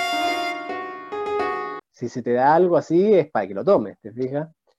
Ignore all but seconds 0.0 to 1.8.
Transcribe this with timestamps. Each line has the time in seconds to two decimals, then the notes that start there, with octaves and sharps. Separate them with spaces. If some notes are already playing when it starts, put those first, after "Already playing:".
Already playing: F#4 F5
0.13 D#4
0.21 F4
0.27 F#4
0.69 F#4
1.12 G#4
1.26 G#4
1.39 F#4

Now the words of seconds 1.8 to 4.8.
si se te da algo así es para que lo tomes, ¿te fijas?